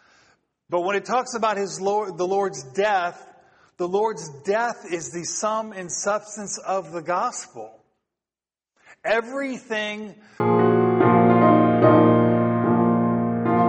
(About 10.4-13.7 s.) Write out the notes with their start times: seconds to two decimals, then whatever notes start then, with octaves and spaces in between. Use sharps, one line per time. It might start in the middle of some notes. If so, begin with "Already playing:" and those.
Already playing: A#2 F3 G#4
10.59 F#4
11.00 A#2 F3 F4
11.30 F4
11.41 D#4
11.82 A#2 F3 D#4
12.64 A#2 F3
13.45 A#2 F3 F4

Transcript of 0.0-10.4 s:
But when it talks about his Lord, the Lord's death, the Lord's death is the sum and substance of the gospel. Everything